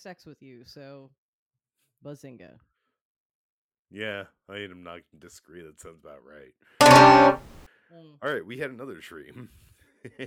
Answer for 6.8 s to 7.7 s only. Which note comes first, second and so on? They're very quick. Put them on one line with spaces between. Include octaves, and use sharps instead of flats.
D4 C3 C#4 G3